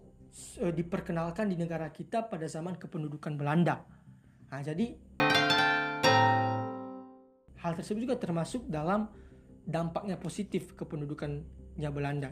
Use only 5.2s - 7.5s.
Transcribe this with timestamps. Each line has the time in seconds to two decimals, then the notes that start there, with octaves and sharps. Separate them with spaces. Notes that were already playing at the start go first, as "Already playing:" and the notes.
Already playing: D3 A3 C4 D#5
5.30 F5 G5
5.50 A5
5.58 G5
6.03 A2 G3 C4 A#5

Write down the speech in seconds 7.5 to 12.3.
hal tersebut juga termasuk dalam dampaknya positif kependudukannya Belanda.